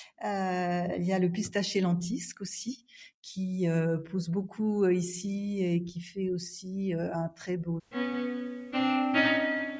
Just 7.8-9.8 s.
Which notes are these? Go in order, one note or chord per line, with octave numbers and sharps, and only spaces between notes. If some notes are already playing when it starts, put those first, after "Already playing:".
B3 C#4
C4 D4
C#4 D#4